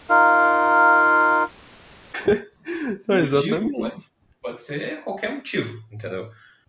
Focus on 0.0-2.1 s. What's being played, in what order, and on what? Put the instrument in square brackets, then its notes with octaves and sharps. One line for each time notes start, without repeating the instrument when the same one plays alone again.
[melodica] D#4 F4 A#4 F5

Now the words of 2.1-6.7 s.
Não, exatamente. Pode, pode, ser qualquer motivo, entendeu?